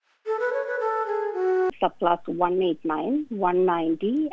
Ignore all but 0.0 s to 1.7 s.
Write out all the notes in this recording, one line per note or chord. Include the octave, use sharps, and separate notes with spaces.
A4
B4
C#5
B4
A4
G#4
F#4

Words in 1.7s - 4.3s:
Sub class one eight nine one ninety